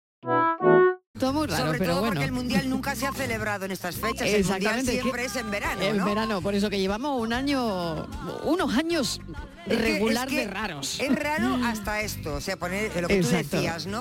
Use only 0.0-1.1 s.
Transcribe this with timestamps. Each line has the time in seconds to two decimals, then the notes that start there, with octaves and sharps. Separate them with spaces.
0.24 B2 B3 D4 E4
0.61 E2 E3 A3 D4 F#4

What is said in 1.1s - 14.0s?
todo muy raro, sobre pero todo bueno. porque el mundial nunca se ha celebrado en estas fechas. El mundial siempre es, en verano. En verano, por eso que llevamos un año, unos años regular de raros. Es raro hasta esto, o sea, poner lo que tú decías, ¿no?